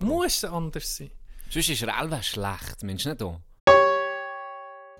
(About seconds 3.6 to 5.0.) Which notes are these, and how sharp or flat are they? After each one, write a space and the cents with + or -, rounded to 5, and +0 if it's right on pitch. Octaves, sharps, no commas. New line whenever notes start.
G4 +0 C#5 +0 C#6 +0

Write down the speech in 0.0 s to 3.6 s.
Muss anders sein. Sonst ist er allweil schlecht, Mensch, nicht auch.